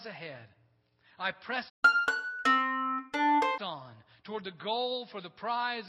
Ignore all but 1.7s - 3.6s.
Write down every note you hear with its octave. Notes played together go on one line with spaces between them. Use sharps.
F6
F#6
C4
D4
C5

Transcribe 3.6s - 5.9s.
on toward the goal for the prize